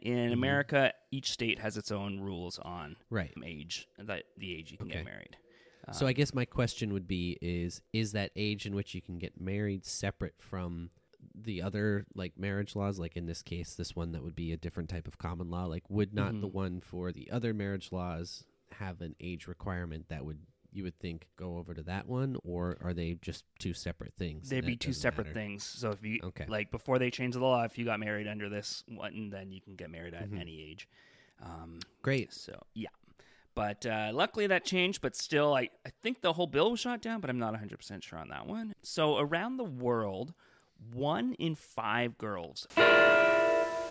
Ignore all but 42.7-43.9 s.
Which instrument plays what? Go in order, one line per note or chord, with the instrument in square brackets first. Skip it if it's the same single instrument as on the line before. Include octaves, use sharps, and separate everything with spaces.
[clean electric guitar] E4 F4 G#4 A#4 D5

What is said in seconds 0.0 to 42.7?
in mm-hmm. America, each state has its own rules on Right. age that the age you can Okay. get married. so I um, guess my question would be: is is that age in which you can get married separate from the other like marriage laws? Like in this case, this one that would be a different type of common law. Like, would not the mm-hmm. one for the other marriage laws have an age requirement that would you would think go over to that one, or are they just two separate things? They'd be two separate matter? things. So if you Okay. like before they change the law, if you got married under this one, then you can get married at Mm-hmm. any age. Um, Great. so yeah, but uh, luckily that changed. But still, I I think the whole bill was shot down, but I'm not 100 percent sure on that one. So around the world, one in five girls